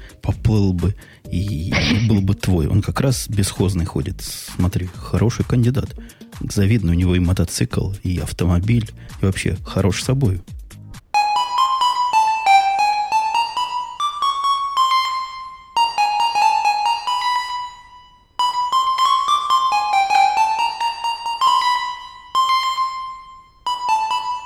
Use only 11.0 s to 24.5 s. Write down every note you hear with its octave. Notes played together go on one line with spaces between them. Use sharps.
G#5
B5
C6
B5
A5
G5
G#5
A5
A#5
B5
D6
C#6
C#6
C6
A#5
G#5
A#5
G#5
A5
G#5
A#5
B5
B5
C6
C6
C#6
D6
C6
G#5
G5
G#5
G5
A5
A#5
A#5
A#5
A#5
C6
B5
C6
B5
A5
B5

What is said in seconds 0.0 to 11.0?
поплыл бы и, и был бы твой. Он как раз бесхозный ходит. Смотри, хороший кандидат. Завидно, у него и мотоцикл, и автомобиль, и вообще хорош собой.